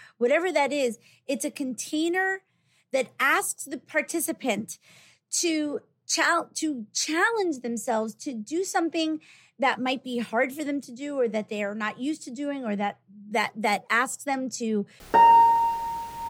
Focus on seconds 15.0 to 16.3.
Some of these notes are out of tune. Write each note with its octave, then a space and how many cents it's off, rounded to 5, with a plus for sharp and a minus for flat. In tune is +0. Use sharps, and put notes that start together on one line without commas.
A#5 -15